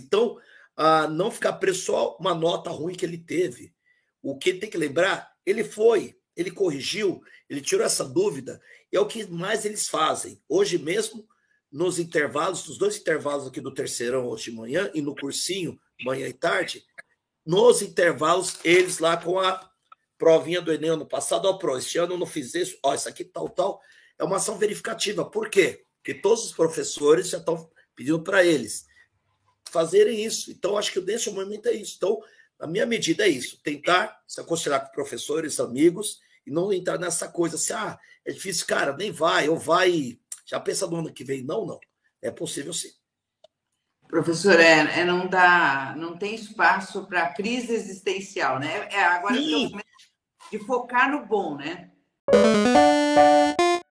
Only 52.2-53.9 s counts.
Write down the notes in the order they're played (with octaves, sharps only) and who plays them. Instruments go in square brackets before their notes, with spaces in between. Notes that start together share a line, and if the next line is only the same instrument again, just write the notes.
[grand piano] C#5
[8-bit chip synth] G#3 [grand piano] B4 D5
[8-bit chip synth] A3
G#3
B3
[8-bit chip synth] D4 [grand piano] D5 F#5
[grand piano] D5 F#5
[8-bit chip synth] F4